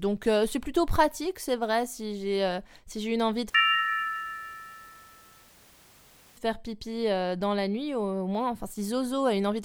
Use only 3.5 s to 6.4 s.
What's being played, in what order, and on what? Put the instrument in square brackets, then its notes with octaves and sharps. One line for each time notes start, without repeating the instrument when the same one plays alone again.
[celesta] E6 A6 A#6 D7 F7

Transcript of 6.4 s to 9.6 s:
faire pipi euh, dans la nuit, au, moins, enfin si Zozo a une envie de